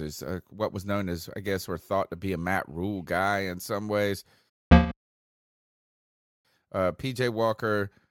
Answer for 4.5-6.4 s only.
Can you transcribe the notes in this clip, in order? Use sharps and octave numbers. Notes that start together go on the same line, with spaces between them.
D#2 F3 A#3